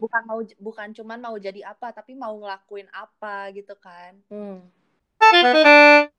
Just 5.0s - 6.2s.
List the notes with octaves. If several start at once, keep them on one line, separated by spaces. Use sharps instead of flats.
A4
F4
B3
D#4
D4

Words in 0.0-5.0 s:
bukan mau bukan cuman mau jadi apa tapi mau ngelakuin apa gitu kan Hmm.